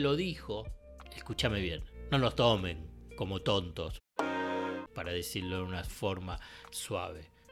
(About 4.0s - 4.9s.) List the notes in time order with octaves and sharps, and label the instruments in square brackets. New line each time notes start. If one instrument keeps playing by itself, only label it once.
[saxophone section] F#2 C#4 [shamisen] D#3 [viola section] D#4 C5 [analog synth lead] A#4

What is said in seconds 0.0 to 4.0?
lo dijo, escúchame bien, no nos tomen como tontos,